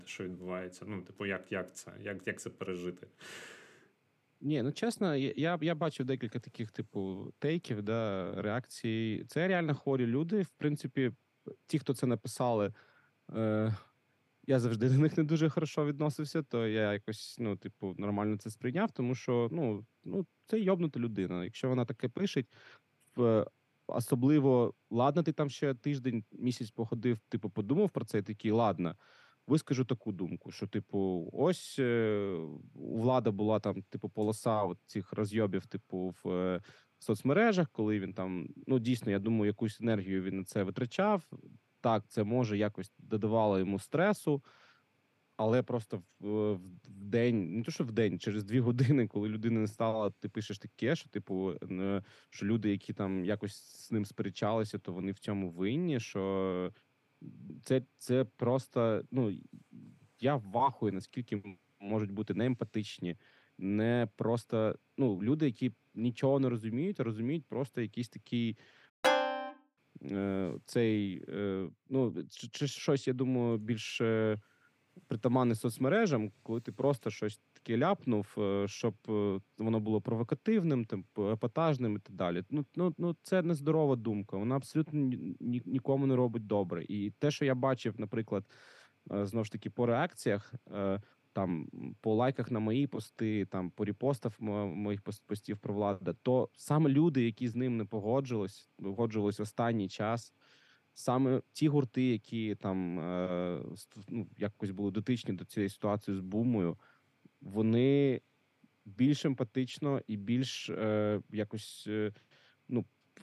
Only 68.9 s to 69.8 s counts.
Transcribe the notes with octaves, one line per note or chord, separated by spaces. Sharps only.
C4 D4 G#5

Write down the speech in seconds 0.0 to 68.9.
те, що відбувається. Ну, типу, як, як це? Як, як це пережити? Ні, ну чесно, я, я, бачив декілька таких, типу, тейків, да, реакцій. Це реально хворі люди. В принципі, ті, хто це написали, е, я завжди до них не дуже хорошо відносився, то я якось, ну, типу, нормально це сприйняв, тому що ну, ну, це йобнута людина. Якщо вона таке пише, в, особливо, ладно, ти там ще тиждень, місяць походив, типу, подумав про це, і такий, ладно. Вискажу таку думку, що, типу, ось е, у влада була там, типу, полоса цих розйобів, типу, в е, соцмережах, коли він там, ну дійсно, я думаю, якусь енергію він на це витрачав. Так, це може якось додавало йому стресу, але просто в, в, в день, не то що в день, через дві години, коли людина не стала, ти пишеш таке, що типу, е, що люди, які там якось з ним сперечалися, то вони в цьому винні. Що це, це просто ну я вахую, наскільки можуть бути неемпатичні, не просто ну, люди, які нічого не розуміють, а розуміють просто якийсь такий